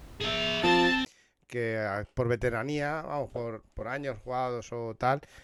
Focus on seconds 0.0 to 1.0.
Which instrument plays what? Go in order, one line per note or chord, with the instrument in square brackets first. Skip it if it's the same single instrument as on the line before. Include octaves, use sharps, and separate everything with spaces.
[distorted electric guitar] G#4 E5
[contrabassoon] F3 [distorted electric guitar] C4 [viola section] A5